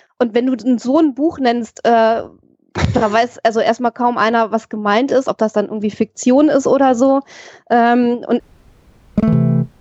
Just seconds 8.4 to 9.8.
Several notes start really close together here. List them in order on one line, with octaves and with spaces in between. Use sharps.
G#3 A3 E3 C3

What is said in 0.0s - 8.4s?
Und wenn du so ein Buch nennst, äh, da weiß also erstmal kaum einer, was gemeint ist, ob das dann irgendwie Fiktion ist oder so. Ähm, und